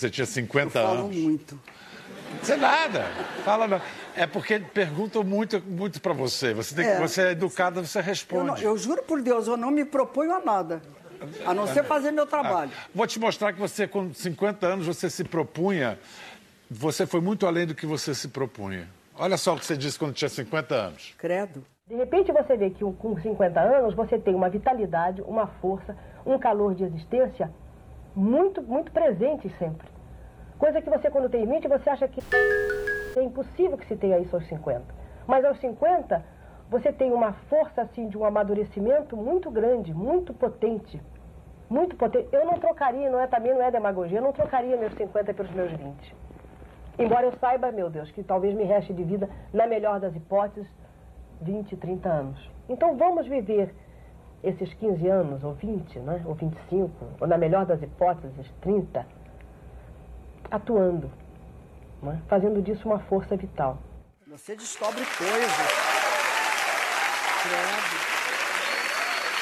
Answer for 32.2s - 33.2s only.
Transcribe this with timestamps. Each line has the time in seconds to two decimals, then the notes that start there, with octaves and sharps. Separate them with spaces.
32.32 G#4 B4 F#5 A6
32.51 G#6
32.70 F#6
32.87 G#6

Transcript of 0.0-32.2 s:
você tinha 50 Eu anos. Falo muito. Você nada. Fala não. É porque perguntam muito, muito para você. Você, tem, é. você é educada, você responde. Eu, não, eu, juro por Deus, eu não me proponho a nada. A não ser fazer meu trabalho. Ah, vou te mostrar que você, com 50 anos, você se propunha. Você foi muito além do que você se propunha. Olha só o que você disse quando tinha 50 anos. Credo. De repente você vê que com 50 anos você tem uma vitalidade, uma força, um calor de existência muito, muito presente sempre. Coisa que você, quando tem 20, você acha que